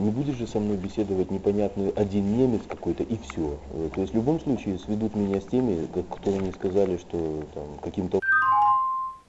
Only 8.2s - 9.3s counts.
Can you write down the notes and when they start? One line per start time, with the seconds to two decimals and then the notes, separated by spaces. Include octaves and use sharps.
8.22 G6
8.32 D#6
8.42 C6
8.52 G#5
8.62 C6